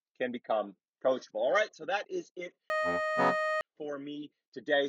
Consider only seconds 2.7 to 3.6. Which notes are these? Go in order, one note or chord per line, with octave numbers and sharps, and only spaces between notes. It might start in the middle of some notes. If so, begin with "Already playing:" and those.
Already playing: D#5
F2
C#3 F#3 B3